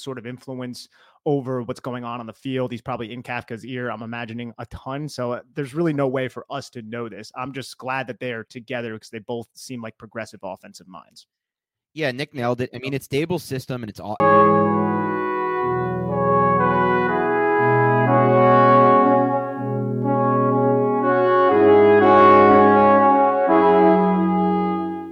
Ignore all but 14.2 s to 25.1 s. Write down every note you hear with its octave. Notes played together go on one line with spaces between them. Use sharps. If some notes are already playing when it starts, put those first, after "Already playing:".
Already playing: G#2 E3 G#3 G#4 C#5
F#4 B4
E2 B2 F#3
G#4 C#5
F#4 B4
E4 G#4
B2 G#3
C#4 F#4
C#4
B2 G#3
C#4
C#4
C#4 F#4
G#2 G#3 E4 G#4
C#4 F#4
C#4
C#4 F#4
F#2 F#3 E4 G#4
E4 G#4